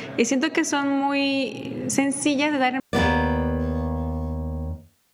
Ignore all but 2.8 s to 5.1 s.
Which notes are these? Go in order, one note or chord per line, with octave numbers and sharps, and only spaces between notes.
D#2 G#2 B3 D5